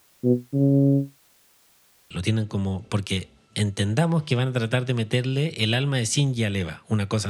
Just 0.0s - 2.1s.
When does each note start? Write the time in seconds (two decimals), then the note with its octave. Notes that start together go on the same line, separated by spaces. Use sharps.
0.24 B2
0.53 C#3